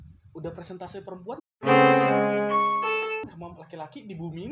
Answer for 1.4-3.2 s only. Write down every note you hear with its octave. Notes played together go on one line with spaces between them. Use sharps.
C#3 A3 B3 C4
G#3
C#6
A4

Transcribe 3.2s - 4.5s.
sama laki-laki di bumi